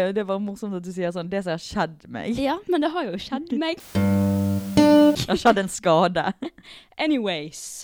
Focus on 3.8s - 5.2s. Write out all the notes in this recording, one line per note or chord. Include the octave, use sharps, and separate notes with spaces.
G2
D4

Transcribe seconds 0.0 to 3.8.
Det var morsomt at du sier sånn Det som har skjedd meg. Ja, men det har jo skjedd meg.